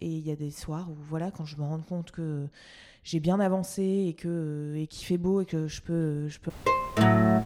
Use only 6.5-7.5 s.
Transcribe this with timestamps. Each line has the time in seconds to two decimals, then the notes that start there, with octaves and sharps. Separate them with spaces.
6.66 C5
6.97 A2 F#3